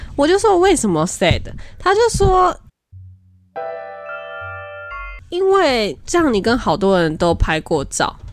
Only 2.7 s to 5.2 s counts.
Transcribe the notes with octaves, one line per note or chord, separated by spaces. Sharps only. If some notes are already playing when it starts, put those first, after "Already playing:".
F#2
B4 D5 E5 G5
F6 E7
F#1 C#6 C7 F7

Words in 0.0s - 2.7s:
我就说：“为什么 sad？” 他就说